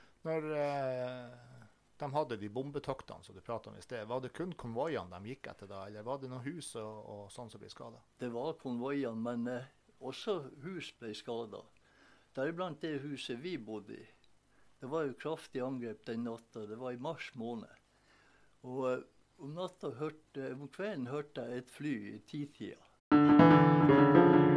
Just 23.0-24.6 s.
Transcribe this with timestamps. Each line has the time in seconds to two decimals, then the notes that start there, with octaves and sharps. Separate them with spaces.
23.12 D3
23.29 D3
23.39 E3
23.51 D3
23.81 D3
23.89 C#3
23.98 D3
24.15 D3 F3
24.33 D3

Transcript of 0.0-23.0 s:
når eh, de hadde de bombetoktene som du prata om i sted, var det kun konvoiene de gikk etter da, eller var det noen hus og, og sånn som ble skada? Det var konvoiene, men eh, også hus ble skada. Deriblant det huset vi bodde i. Det var jo kraftig angrep den natta. Det var i mars måned. Og eh, om, natta hørte, om kvelden hørte jeg et fly i titida